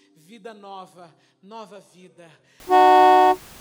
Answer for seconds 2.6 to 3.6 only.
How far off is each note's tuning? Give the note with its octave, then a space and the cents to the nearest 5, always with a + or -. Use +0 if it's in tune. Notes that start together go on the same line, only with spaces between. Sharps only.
D#4 -45 F#4 +0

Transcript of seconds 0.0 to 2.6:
vida nova, nova vida.